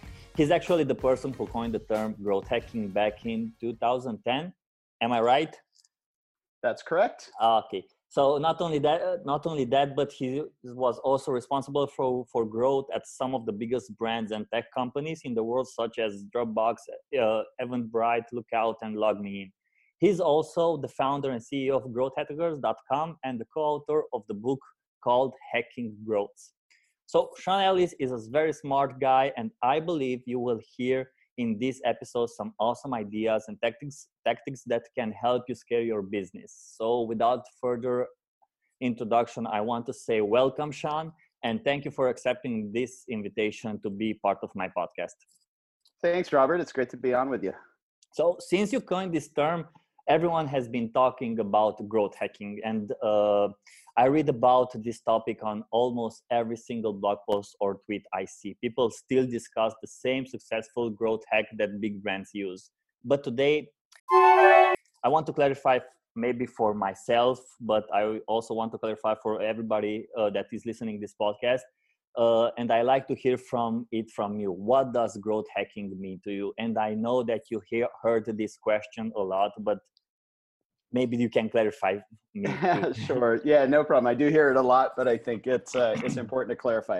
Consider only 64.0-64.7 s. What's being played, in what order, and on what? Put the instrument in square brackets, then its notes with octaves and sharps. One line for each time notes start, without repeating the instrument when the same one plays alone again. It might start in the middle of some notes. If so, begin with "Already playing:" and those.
[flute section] F#4 A5 C6
F#5 A5
F#4 E5 G5
D5
E5